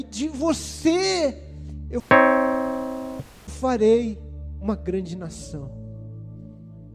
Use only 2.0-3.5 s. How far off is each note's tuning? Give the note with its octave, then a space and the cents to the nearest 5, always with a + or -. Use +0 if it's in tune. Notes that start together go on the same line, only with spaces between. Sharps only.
C4 +0 D#4 +40 C#5 +0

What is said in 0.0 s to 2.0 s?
e de você eu